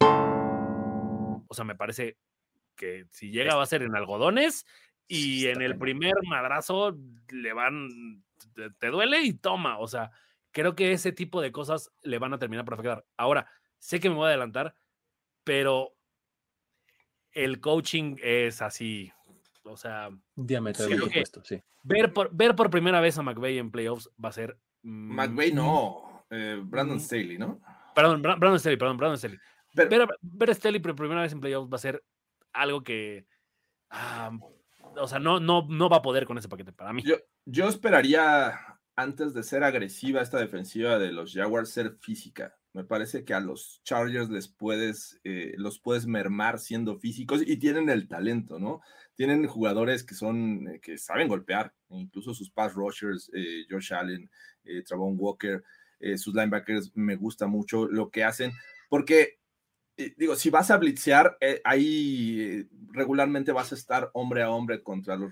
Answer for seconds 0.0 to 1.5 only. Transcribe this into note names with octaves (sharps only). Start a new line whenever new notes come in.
C#2 F#2 A2 A4 C6